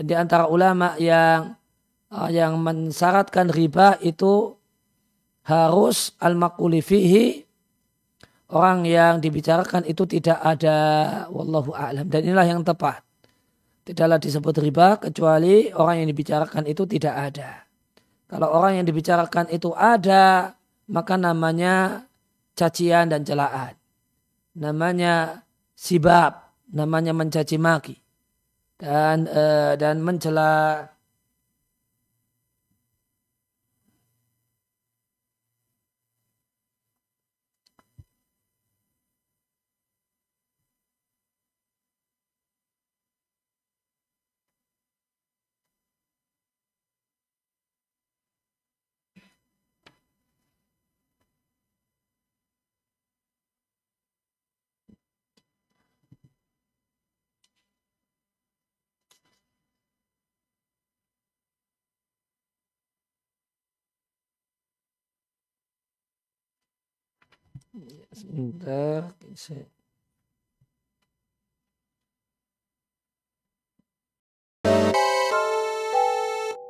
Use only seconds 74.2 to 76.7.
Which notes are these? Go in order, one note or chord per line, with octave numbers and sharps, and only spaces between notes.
G2 A3 D#4 G4 C#5 E5
C5 G#5 B5 C#7
A4 D#5 C6 F6
B4 G5 G#5